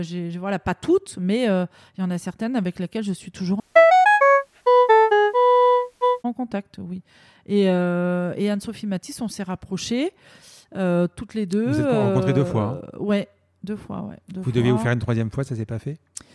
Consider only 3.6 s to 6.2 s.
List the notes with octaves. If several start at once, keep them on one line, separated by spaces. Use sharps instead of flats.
E5
F#5
G#5
C#5
B4
A4
G#4
B4
B4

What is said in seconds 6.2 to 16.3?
en contact, oui. Et, et Anne-Sophie Matisse, on s'est rapprochés. toutes les deux. Vous êtes rencontrés deux fois. Hein. ouais, deux fois, ouais. vous deviez vous faire une troisième fois, ça s'est pas fait?